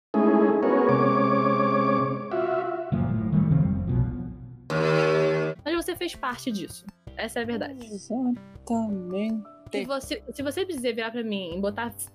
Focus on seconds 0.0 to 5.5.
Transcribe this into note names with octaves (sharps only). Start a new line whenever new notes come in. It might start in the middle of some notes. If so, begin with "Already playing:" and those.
G#3 A3 C#4 D#4 E4 G#4
B3 C#4 F#4 G#4 A#4 C#5
C3 G#3 C#4 C#5 D6
F4 F#4 E5
F#1 A#2 F3
A2
D#3 G3 A3
C3 F3 G3 C4
F1
B1 B2 F3
D#2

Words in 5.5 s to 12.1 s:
Mas você fez parte disso. Essa é a verdade. Exatamente. Se você, se você precisar virar pra mim e botar